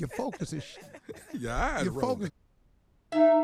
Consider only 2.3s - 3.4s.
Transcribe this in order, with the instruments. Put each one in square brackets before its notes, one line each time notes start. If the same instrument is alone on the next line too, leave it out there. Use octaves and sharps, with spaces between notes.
[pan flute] D#4 [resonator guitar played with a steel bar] E5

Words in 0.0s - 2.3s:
Your focus is Your eyes your rolling.